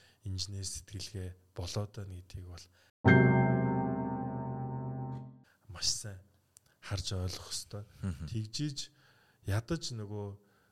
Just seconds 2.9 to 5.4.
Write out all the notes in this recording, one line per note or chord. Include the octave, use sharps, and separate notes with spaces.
E1 C3 F#3 G6 C7